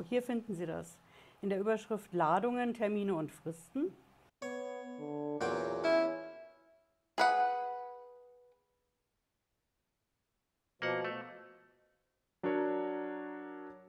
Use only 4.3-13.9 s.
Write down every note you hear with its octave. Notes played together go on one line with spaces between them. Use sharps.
B3 C#5
D3
E2 A#2 F#3 G5
C#4 E4
G#4 B4 F#5
B2 F3 A#3 F#5
A3
F#3 D4 F#4 A#4 C#5